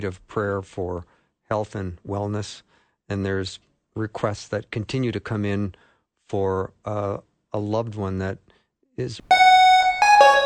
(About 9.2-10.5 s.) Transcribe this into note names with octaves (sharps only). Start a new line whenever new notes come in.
F#5
G#5
C#5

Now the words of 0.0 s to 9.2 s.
of prayer for health and wellness, and there's requests that continue to come in for uh, a loved one that is